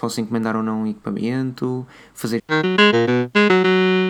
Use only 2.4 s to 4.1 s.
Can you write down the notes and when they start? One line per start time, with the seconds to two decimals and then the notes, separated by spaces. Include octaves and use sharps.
2.50 D#3
2.63 F#3
2.78 G#3
2.93 A#2
3.07 B2
3.35 G#3
3.50 F#3
3.64 F#3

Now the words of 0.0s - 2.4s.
posso encomendar ou não um equipamento, fazer